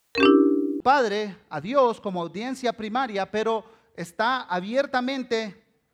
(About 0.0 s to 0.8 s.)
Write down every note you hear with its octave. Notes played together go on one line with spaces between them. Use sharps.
C#4 D4 E4 G4 A#4